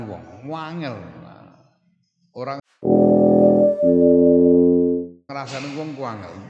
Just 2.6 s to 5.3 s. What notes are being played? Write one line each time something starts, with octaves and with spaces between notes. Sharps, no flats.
E1 D5
F2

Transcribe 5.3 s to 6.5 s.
ngerasane wong wangel,